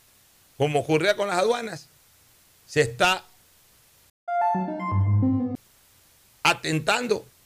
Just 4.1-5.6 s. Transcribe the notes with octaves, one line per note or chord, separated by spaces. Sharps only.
F5
A5
F#3
D#4
C6
G2
G#2
C4
B3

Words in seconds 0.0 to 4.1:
como ocurría con las aduanas, se está